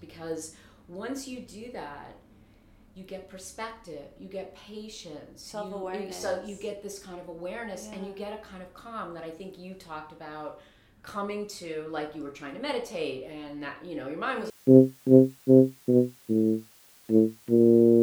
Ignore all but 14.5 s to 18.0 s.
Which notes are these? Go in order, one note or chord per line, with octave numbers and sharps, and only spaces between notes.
C3
C3
C3
B2
A2
A2
A#2